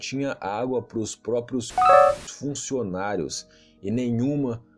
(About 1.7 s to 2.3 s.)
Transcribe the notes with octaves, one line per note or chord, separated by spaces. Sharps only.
C#5 D5 F#5 D#6 E6